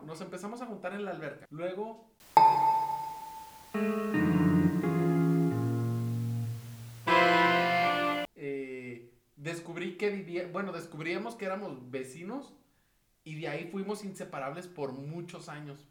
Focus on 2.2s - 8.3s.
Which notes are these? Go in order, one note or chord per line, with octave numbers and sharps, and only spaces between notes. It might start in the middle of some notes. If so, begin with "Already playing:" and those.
A5
G#3 A3
F#2 A#2 D3 E3 F3 D#4
E3 C#4 F4 G#4
A#2
F3 E4 F4 G4 B4 C5
D4